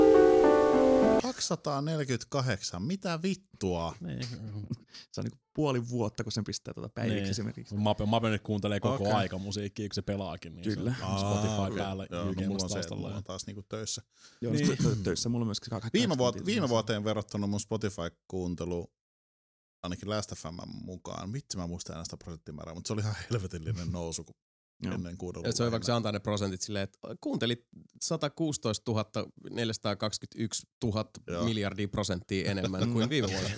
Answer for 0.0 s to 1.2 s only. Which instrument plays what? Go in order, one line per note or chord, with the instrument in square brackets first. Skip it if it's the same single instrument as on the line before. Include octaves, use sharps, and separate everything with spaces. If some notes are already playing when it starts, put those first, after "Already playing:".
Already playing: [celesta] D#4 A4 C5 [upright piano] G4
[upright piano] F#4
D4
C4
A3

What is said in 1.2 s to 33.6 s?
248, mitä vittua? niin. Se on niin puoli vuotta, kun sen pistää tuota päiviksi Niin. esimerkiksi. Mape, Mape nyt kuuntelee koko okay. aika musiikkia, kun se pelaakin. Niin Kyllä. Se on Spotify Aa, päällä Joo, no mulla on se, että mulla on taas niinku töissä. Joo, Niin. niin. tö- töissä mulla on myöskin kahdeksan Viime, vuot, viime vuoteen verrattuna mun Spotify-kuuntelu, ainakin Last FM mukaan, vitsi mä muistan enää sitä prosenttimäärää, mutta se oli ihan helvetillinen nousu kun Joo. ennen kuudelua. Et se on se antaa ne prosentit silleen, että kuuntelit 116 421 000 Joo. miljardia prosenttia enemmän kuin viime vuonna.